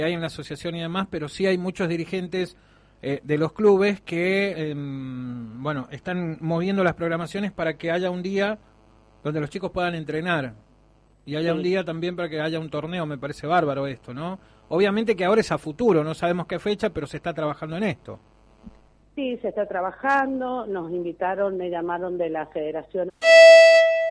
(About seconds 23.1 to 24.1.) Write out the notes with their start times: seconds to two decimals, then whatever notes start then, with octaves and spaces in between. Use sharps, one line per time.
23.24 E5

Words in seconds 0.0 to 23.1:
hay en la asociación y demás, pero sí hay muchos dirigentes eh, de los clubes que, em, bueno, están moviendo las programaciones para que haya un día donde los chicos puedan entrenar. Y haya Sí. un día también para que haya un torneo, me parece bárbaro esto, ¿no? Obviamente que ahora es a futuro, no sabemos qué fecha, pero se está trabajando en esto. Sí, se está trabajando. Nos invitaron, me llamaron de la Federación